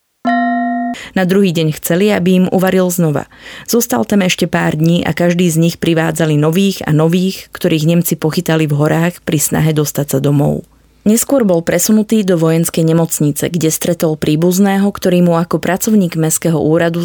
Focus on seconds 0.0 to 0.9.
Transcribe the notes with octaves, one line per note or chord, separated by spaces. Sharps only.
B3 F5 A#6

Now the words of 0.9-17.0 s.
Na druhý deň chceli, aby im uvaril znova. Zostal tam ešte pár dní a každý z nich privádzali nových a nových, ktorých Nemci pochytali v horách pri snahe dostať sa domov. Neskôr bol presunutý do vojenskej nemocnice, kde stretol príbuzného, ktorý mu ako pracovník Mestského úradu